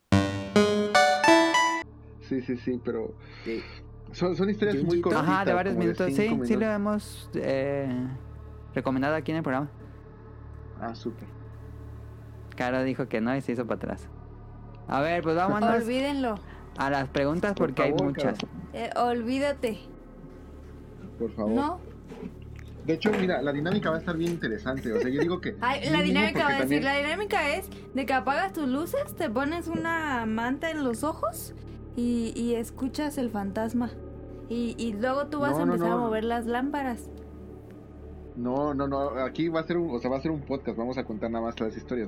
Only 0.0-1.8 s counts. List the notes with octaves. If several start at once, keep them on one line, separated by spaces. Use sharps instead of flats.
G2
G#3
D5 F#5
E4 A5
B5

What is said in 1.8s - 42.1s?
sí, sí, sí, pero Sí. son, son historias muy cortitas. Ajá, de varios minutos. Sí, sí lo hemos eh, recomendado aquí en el programa. Ah, súper. Caro dijo que no y se hizo para atrás. A ver, pues vámonos Olvídenlo. a las preguntas Por porque hay muchas. Eh, olvídate. Por favor. ¿No? De hecho, mira, la dinámica va a estar bien interesante. O sea, yo digo que. Ay, la dinámica va a decir, también- la dinámica es de que apagas tus luces, te pones una manta en los ojos y, y escuchas el fantasma. Y, y luego tú vas No, a no, empezar a mover las lámparas. No, no, no. Aquí va a ser un, o sea, va a ser un podcast. Vamos a contar nada más las historias.